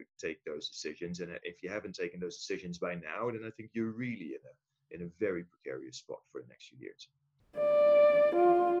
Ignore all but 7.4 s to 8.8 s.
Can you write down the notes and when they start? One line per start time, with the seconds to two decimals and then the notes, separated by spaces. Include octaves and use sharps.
7.59 D5
8.36 F4